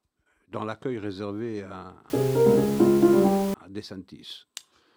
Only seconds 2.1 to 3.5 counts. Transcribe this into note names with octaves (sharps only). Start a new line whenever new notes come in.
C3 G#4
A#4
C#2
G#4
C#2 F4
F4
G3
G4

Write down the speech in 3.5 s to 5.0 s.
DeSantis.